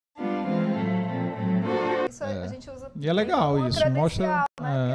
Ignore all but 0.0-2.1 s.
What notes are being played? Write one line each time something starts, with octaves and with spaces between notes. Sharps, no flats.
G3 B3 D4 F4
E3 G#3 C4 F4
A2 F#3 A3
A#2 F3 A3 C4
A2 F#3 A3 C4
A#3 D4 F#4 A4 C5